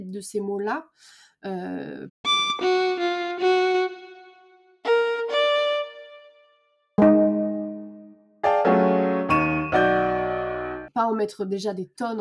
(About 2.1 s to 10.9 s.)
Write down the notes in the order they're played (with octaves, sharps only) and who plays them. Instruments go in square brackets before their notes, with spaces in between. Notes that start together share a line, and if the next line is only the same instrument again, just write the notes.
[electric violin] D6
F#4
F4
F#4
[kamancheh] A#4
D5
[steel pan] G#3 D#4
[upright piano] G#4 D5 F5 G5 A5
F#3 A3 C#4 F4 F#4 G#4
D#2 D#3 C#6 D#7 E7
B1 F#4 D5 G6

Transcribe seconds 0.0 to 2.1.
de ces mots-là, euh,